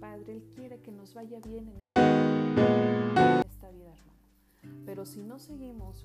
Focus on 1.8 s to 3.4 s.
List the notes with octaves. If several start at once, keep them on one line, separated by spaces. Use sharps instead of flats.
D#3 G#3 B3 F#4
A#2 G#3 B3
D3 F3 B3 F#4